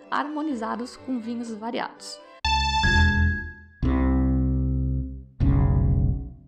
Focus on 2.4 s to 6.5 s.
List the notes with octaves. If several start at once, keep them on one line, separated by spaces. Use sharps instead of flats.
C#2 A5
E1 D#2 F4 G#6
C2 C3
F1 B1 C#3